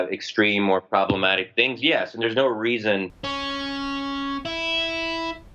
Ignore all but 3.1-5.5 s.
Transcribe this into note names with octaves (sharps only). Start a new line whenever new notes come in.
C#4
E4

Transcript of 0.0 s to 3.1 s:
extreme or problematic things? Yes, and there's no reason